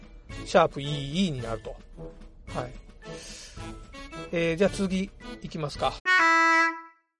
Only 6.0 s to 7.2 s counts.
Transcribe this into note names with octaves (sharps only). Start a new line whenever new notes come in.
F#4
E4